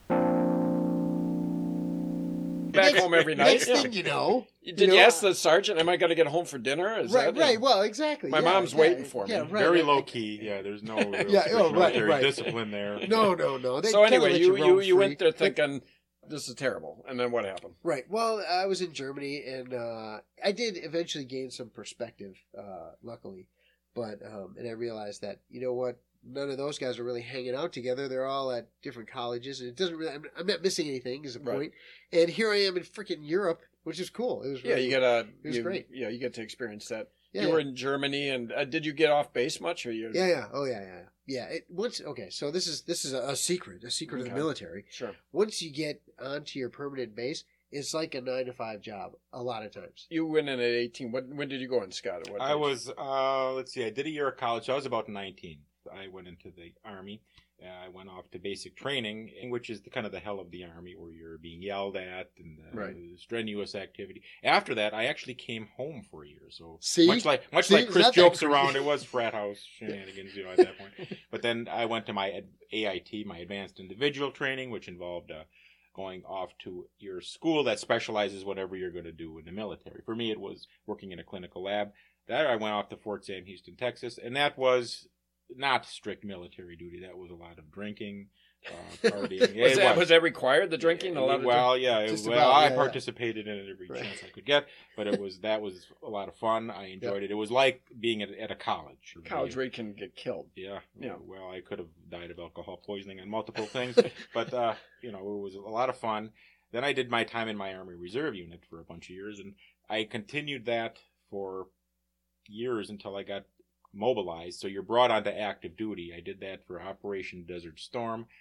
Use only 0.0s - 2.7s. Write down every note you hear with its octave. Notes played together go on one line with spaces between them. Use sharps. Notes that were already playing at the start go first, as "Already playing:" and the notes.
F3 A#3 C4 D4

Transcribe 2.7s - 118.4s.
back next- home every night. Next Yeah. thing you know, Did you you, ask the sergeant, "Am I going to get home for dinner?" Is right, that, right. Well, exactly. My yeah, mom's yeah, waiting for me. Yeah, right. Very right. low key. Yeah, there's no real Yeah, oh, right, right. discipline there. No, no, no. They so anyway, you you, you went there But- thinking this is terrible, and then what happened? Right. Well, I was in Germany, and uh, I did eventually gain some perspective. Uh, luckily, but um, and I realized that you know what none of those guys are really hanging out together. They're all at different colleges, and it doesn't really. I'm, I'm not missing anything. Is the Right. And here I am in freaking Europe, which is cool. It was Yeah, really, you get a. It was you, great. Yeah, you get to experience that. yeah, you yeah. were in Germany, and uh, did you get off base much, or you? yeah, yeah, oh yeah, yeah, yeah. It once okay. So this is this is a, a secret, a secret of the military. Sure. Once you get onto your permanent base, it's like a nine to five job a lot of times. You went in at 18. What, when did you go in, Scott? What I age? was, uh, let's see, I did a year of college. So I was about 19. I went into the army. Uh, I went off to basic training, which is the kind of the hell of the army, where you're being yelled at and uh, Right. strenuous activity. After that, I actually came home for a year. So See? much like much See? like Chris jokes around, it was frat house shenanigans, you know, at that point. But then I went to my AIT, my advanced individual training, which involved uh, going off to your school that specializes whatever you're going to do in the military. For me, it was working in a clinical lab. That I went off to Fort Sam Houston, Texas, and that was not strict military duty. That was a lot of drinking, uh, partying. was, that, was that required? The drinking? A lot of well, yeah. it- well, about, I yeah, yeah. participated in it every Right. chance I could get, but it was that was a lot of fun. I enjoyed it. It was like being at, at a college. college where you can get killed. Yeah. Yeah. Well, I could have died of alcohol poisoning and multiple things, but uh, you know, it was a lot of fun. Then I did my time in my Army Reserve unit for a bunch of years, and I continued that for years until I got mobilized. So you're brought onto active duty. I did that for Operation Desert Storm.